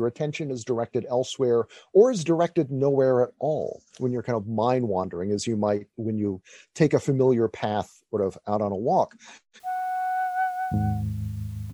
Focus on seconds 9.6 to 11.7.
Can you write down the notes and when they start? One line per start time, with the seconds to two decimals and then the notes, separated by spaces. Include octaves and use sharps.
9.64 F#5
10.72 D#2 G#2